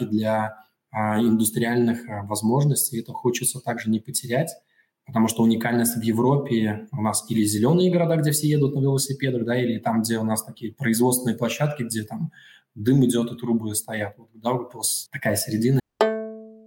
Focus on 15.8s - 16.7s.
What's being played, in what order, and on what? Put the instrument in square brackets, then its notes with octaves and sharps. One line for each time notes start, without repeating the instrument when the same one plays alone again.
[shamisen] A3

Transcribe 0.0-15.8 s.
для а, индустриальных э, возможностей. Это хочется также не потерять, потому что уникальность в Европе у нас или зеленые города, где все едут на велосипедах, да, или там, где у нас такие производственные площадки, где там дым идет и трубы стоят. Вот Даугавпилс такая середина,